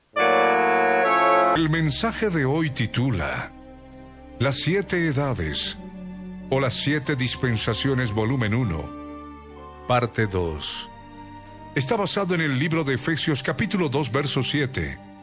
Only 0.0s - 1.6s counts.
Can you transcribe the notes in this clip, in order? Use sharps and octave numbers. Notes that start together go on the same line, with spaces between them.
A2 F#3 A#3 D5
A2 F3 A3 C#4 C#5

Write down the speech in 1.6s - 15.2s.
El mensaje de hoy titula Las siete edades o las siete dispensaciones volumen 1, parte 2. Está basado en el libro de Efesios capítulo 2 verso 7,